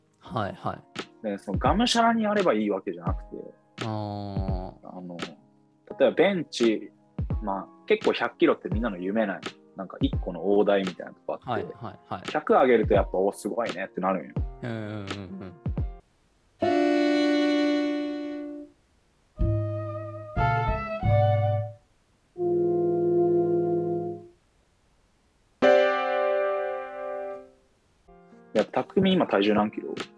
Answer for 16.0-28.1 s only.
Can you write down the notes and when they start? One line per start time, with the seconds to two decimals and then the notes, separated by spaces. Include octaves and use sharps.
16.62 D4 F4 F#4 E5
19.39 G#2 E4 D#5
20.37 A#2 C#3 A4 F5
20.68 G#3 E5
21.03 G#2 B2 D5 F#5
22.38 G#2 E3 F4
25.62 C4 G4 C5 D5 F#5